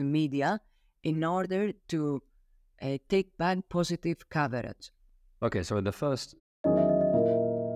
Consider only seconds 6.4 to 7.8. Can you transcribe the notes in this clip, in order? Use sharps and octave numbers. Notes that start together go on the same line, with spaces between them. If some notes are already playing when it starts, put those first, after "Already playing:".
E2 D#3 F#3 C#4 G#4 D#5
E5
D#5
D#5
A#2 A#3 E4 A#4 E5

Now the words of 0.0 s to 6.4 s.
the media in order to uh, take back positive coverage. Okay, so in the first